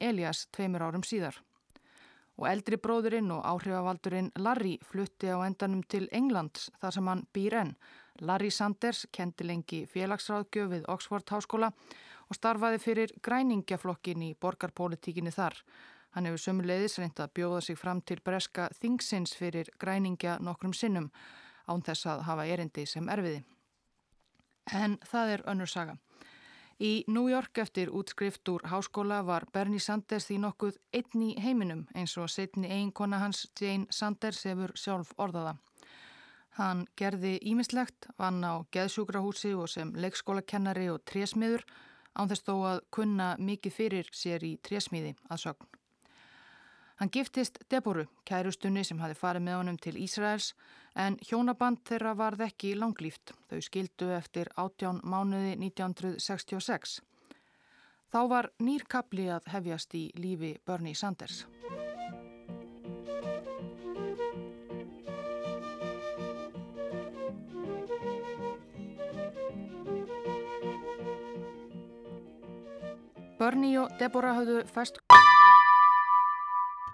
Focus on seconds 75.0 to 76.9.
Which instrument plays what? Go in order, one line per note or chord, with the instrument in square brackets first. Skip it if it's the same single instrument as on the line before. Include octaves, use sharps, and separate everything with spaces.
[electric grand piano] B5 D6 A6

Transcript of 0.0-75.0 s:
Elias tveimur árum síðar og eldri bróðurinn og áhrifavaldurinn Larry flutti á endanum til Englands þar sem hann býr enn. Larry Sanders kendi lengi félagsráðgjöf við Oxford Háskóla og starfaði fyrir græningjaflokkin í borgarpolítikinni þar. Hann hefur sömuleiðis reyndað að bjóða sig fram til breska þingsins fyrir græningja nokkrum sinnum án þess að hafa erindi sem erfiði. En það er önnur saga. Í New York eftir útskrift úr háskóla var Bernie Sanders því nokkuð einn í heiminum eins og setni eiginkona hans Jane Sanders hefur sjálf orðaða. Hann gerði ímislegt, vann á geðsjúkrahúsi og sem leikskólakennari og trésmiður án þess þó að kunna mikið fyrir sér í trésmiði að sögn. Hann giftist Deboru, kærustunni sem hafi farið með honum til Ísraels en hjónaband þeirra varð ekki langlýft. Þau skildu eftir 18 mánuði 1966. Þá var nýrkabli að hefjast í lífi Bernie Sanders. Bernie og Deborah hafðu fest